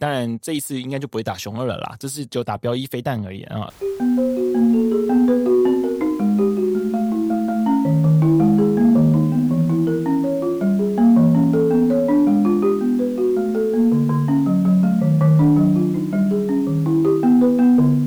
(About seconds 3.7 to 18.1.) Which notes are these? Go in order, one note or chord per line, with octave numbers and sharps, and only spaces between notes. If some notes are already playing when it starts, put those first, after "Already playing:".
G4
B3
C5
F#4
A#3
A4
G#4
B3
B4
F#4
C4
A#4
D#4
G#3
G4
F#4
A3
A3
E4
A3
A3
C#4
D#3
D#3
E4
G#3
G#4
A#3
D#3
D#4
B3
E3
E4
A#4
C#4
C#5
F4
G3
G#4
A#3
E3
C#4
A4
B3
C#5
D4
G#3
F4
G4
B3
B4
F#4
A3
A4
A#3
D3
D3
C#4
F#3
F#3
A3
D#3
D#3
D4
F#3
F4
D#4
G3
G#4
C#4
D#3
E4
G4
B3
B4
B3
D3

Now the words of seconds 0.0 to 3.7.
当然这一次应该就不会打熊二了啦，这是就打标一飞弹而已啊。